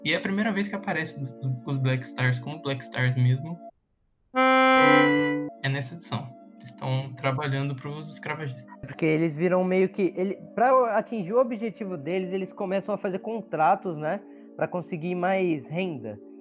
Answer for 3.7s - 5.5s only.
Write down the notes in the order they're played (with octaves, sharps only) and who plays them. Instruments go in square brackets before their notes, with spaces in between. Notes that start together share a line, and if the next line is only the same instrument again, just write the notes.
[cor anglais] C4
[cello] D3 B4